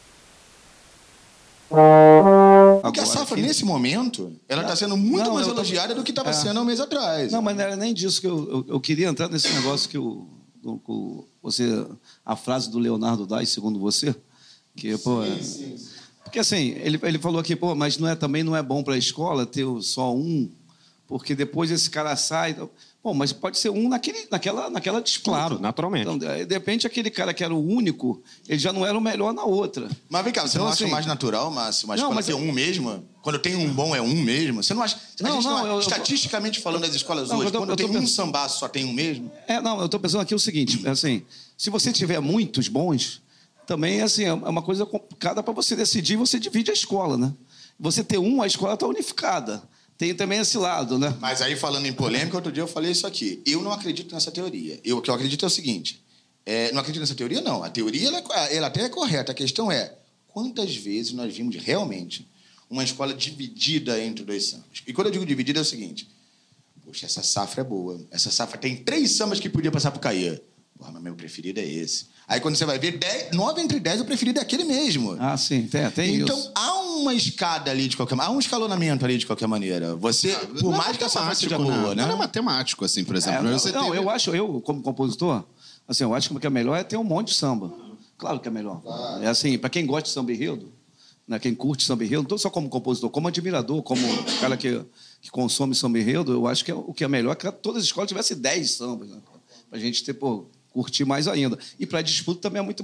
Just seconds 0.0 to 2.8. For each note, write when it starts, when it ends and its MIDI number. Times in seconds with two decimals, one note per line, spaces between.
1.73 2.16 51
2.20 2.73 55